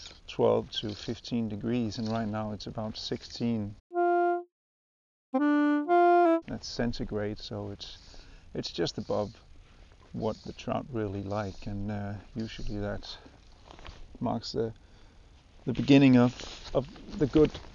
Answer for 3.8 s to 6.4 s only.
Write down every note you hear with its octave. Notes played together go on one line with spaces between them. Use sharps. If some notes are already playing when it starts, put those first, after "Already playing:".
F4
C4
D4
F4
E4